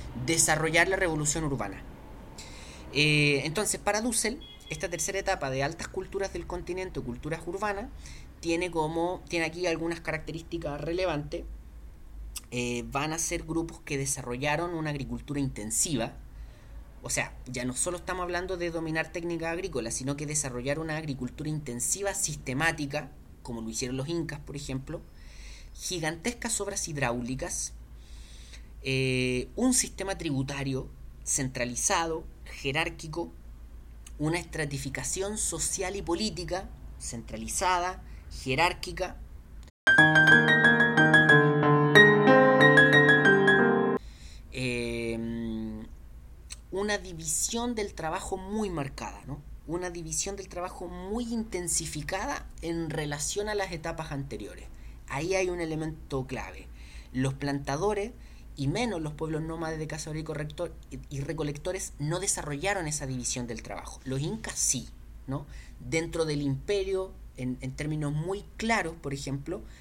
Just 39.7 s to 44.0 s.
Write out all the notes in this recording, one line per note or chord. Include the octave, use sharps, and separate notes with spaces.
G6
D#3 G#6
G6
G6
A#3 G#6
A#6
A#3 G#6
G#6
D#3 G6
G#6
D3 G#6
D3
G#3 A#6
C4
D3 A#6
G#6
D3 A#6
G#6
G3 G6
G#6
A#3